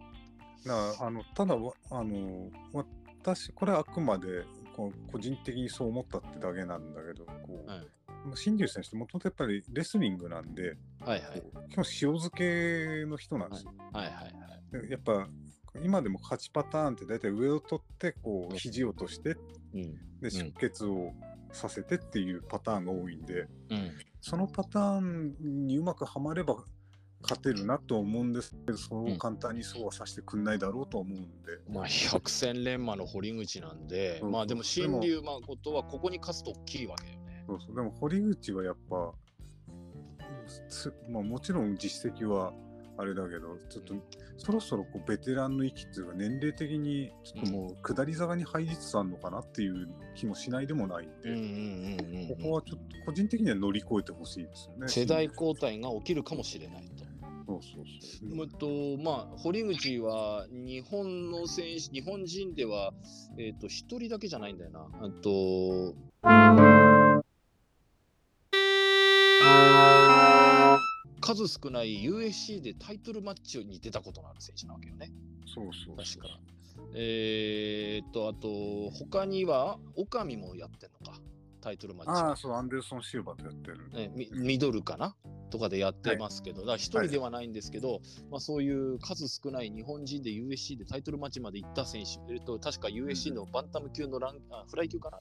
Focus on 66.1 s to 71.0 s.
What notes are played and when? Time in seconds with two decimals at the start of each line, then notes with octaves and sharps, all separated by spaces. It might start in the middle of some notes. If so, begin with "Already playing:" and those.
66.25 G#2 A3 F4
66.58 D3 C5
68.54 G4
69.42 C#3 E6
70.09 C4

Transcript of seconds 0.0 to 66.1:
だからあのただわあの私これはあくまでこう個人的にそう思ったってだけなんだけどこう、はい新竜選手ってもともとやっぱりレスリングなんで、はいはい。基本塩漬けの人なんですよ。はい。はい。はい。でやっぱ今でも勝ちパターンって大体上を取ってこう肘を落としてうん。で出血をさせてっていうパターンが多いんで、うん。そのパターンにうまくはまれば勝てるなと思うんですけど、そう簡単にそうはさせてくんないだろうと思うんで。まあ、百戦錬磨の堀口なんで、そう。まあでも新竜誠はここに勝つと大きいわけよ。ね。そうそう。でも堀口はやっぱ、つまあ、もちろん実績はあれだけどちょっとそろそろこうベテランの域っていうか年齢的にちょっともう下り坂に入りつつあるのかなっていう気もしないでもないんで、うんうんうんうんここはちょっと個人的には乗り越えてほしいですよね。世代交代が起きるかもしれないと。そうそうとまあ、堀口は日本の選手、日本人では、えっと一人だけじゃないんだよな。あと